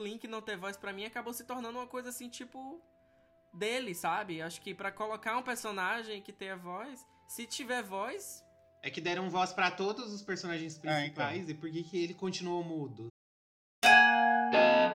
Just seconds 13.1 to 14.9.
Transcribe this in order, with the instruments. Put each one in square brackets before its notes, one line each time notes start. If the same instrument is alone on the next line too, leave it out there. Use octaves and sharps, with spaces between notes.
[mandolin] A#3 F#5 G#5
[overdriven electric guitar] A4 D#5